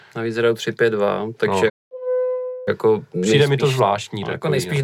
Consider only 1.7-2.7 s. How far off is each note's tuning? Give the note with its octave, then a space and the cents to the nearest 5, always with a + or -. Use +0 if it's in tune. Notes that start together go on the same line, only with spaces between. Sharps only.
B4 +40